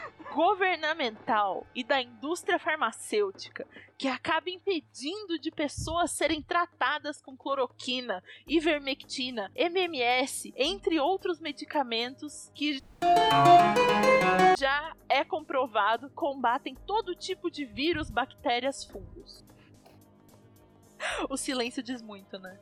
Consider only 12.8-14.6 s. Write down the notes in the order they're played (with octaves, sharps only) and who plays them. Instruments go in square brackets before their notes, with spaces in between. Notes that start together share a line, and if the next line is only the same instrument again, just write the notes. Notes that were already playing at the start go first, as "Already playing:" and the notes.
[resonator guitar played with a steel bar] F4
A4
C#3
F4
G#3
B4
G#3
C5
F#3
F#4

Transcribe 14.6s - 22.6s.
já é comprovado combatem todo tipo de vírus, bactérias, fungos. O silêncio diz muito, né?